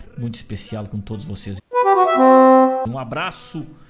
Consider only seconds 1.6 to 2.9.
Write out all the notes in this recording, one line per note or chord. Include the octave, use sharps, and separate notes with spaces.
B4
G4
F#4
E5
C4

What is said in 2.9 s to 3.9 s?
Um abraço,